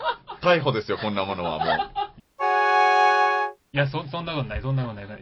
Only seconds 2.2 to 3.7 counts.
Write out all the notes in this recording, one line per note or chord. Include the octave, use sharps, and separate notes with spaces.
F#4 G#4 C#5 F#5 G#5